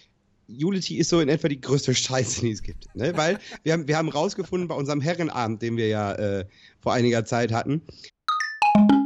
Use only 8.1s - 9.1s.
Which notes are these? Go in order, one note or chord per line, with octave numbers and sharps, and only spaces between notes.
D#6
A6
G#5
G#3
C#4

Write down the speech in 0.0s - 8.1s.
Unity ist so in etwa die größte Scheiße, die es gibt. Ne? Weil wir haben, wir haben rausgefunden bei unserem Herrenabend, den wir ja äh, vor einiger Zeit hatten,